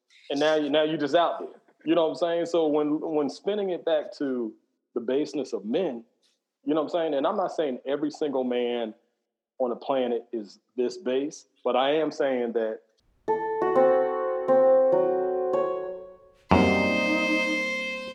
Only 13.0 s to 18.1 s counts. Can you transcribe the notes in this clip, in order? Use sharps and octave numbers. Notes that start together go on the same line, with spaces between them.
A4
F#4
C4
C4
F#3
C#5
F#2 G3 A#3 C4 D#4 C5